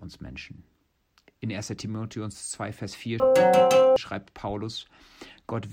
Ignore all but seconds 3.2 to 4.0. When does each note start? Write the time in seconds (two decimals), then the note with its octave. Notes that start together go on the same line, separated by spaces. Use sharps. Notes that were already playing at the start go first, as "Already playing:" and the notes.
Already playing: A#2 C4
3.35 F#3
3.53 C4
3.71 C4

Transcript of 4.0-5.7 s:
schreibt Paulus, Gott